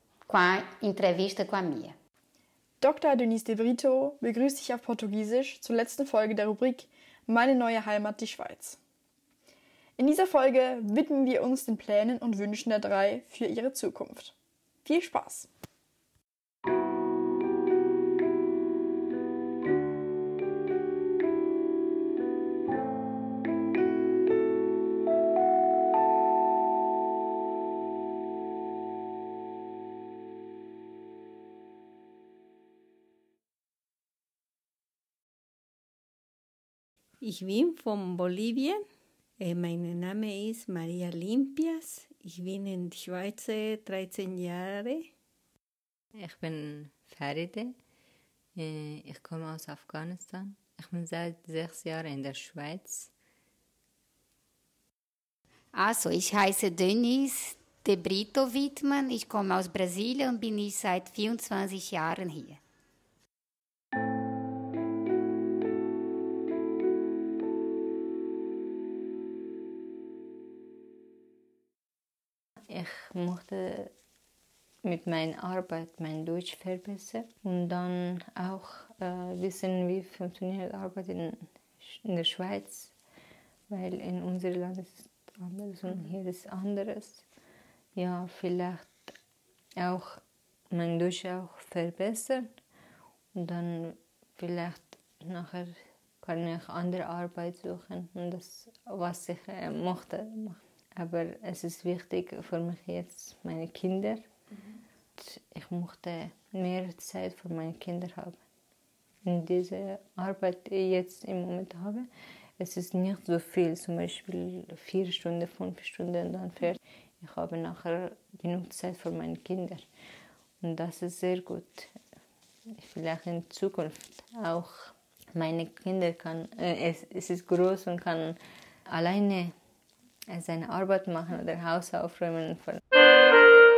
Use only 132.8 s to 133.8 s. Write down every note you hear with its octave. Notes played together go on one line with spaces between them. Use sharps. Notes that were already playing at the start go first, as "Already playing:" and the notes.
B3 D4 C5
A#4